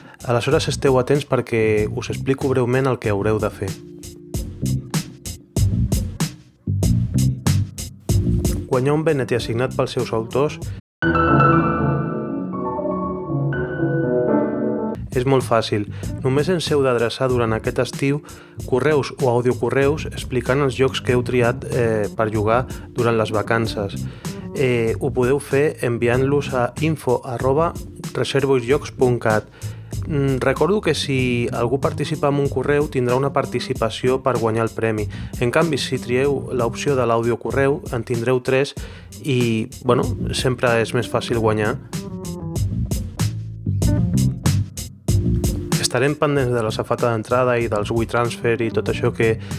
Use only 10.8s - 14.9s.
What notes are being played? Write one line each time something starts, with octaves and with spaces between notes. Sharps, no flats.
E2 F#6
E6
C#3 E3 A3 E6
E6
E2 D6
C#3 E3 A3
B2
F#3 C#4 E4
B2 C#6
A5
F#3 C#4 E4 D5
C#6
D2
C#3 E3
D2 F#6
C#3 E3
B2
A3 D4
B2
A3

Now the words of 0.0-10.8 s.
Aleshores esteu atents perquè us explico breument el que haureu de fer. Guanyar un Veneti assignat pels seus autors